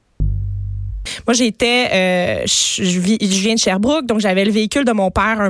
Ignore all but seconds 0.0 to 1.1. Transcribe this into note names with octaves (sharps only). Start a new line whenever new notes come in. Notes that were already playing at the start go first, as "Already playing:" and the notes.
G1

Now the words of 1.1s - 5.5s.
Moi j'étais euh, je viens de Sherbrooke donc j'avais le véhicule de mon père un